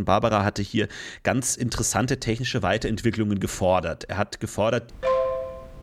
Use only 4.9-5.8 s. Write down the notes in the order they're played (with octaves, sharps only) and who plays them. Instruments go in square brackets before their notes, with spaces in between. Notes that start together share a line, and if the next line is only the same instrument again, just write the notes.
[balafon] C5 E5 C6